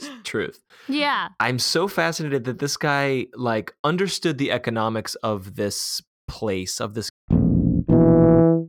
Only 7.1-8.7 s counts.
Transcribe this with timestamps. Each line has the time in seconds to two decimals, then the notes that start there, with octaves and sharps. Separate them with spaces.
7.30 E1 A#1 F2
7.89 A#1 B2 E3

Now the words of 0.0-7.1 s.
truth. yeah. I'm so fascinated that this guy like understood the economics of this place of this